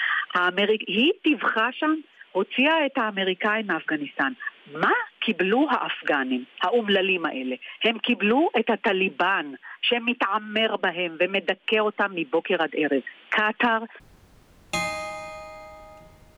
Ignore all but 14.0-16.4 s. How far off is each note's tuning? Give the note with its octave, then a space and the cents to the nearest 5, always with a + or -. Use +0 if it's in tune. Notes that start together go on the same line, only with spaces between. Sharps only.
D#4 +0 G#5 -20 C6 +0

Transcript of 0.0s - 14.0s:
האמריק... היא טיווחה שם, הוציאה את האמריקאים מאפגניסטן. מה קיבלו האפגנים, האומללים האלה? הם קיבלו את הטליבן שמתעמר בהם ומדכא אותם מבוקר עד ערב. קטאר